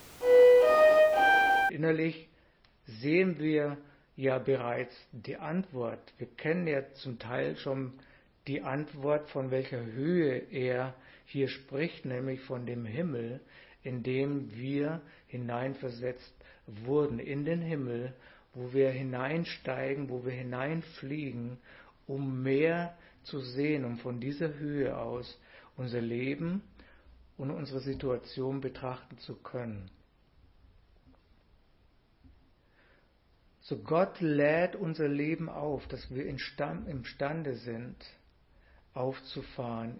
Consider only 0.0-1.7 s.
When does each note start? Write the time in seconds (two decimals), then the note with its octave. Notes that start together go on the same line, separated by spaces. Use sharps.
0.23 B4
0.65 D#5
1.15 G5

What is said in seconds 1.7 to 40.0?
innerlich sehen wir ja bereits die Antwort. Wir kennen ja zum Teil schon die Antwort, von welcher Höhe er hier spricht, nämlich von dem Himmel, in dem wir hineinversetzt wurden, in den Himmel, wo wir hineinsteigen, wo wir hineinfliegen, um mehr zu sehen, um von dieser Höhe aus unser Leben und unsere Situation betrachten zu können. So Gott lädt unser Leben auf, dass wir imstande sind, aufzufahren